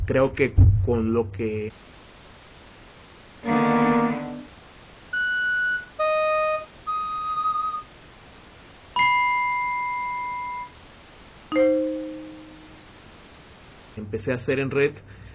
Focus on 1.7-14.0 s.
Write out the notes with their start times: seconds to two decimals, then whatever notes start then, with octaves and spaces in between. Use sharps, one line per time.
3.46 D3 D#3 A#3 B3
5.13 F#6
5.99 D#5
6.87 D#6
8.96 B5 C7
11.52 D#4 C5